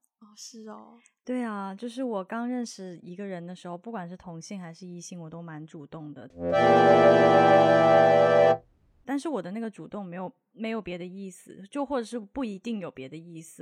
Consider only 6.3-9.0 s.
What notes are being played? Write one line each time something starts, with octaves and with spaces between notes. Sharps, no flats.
F2
E2 A#2 E3 D5 E5 G5